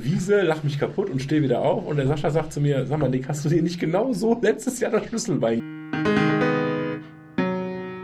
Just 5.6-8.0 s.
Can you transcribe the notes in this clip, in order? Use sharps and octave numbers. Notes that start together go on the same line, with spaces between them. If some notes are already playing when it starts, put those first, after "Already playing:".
Already playing: D#3
D#3
G#3
D#3
G#3
B3
F#3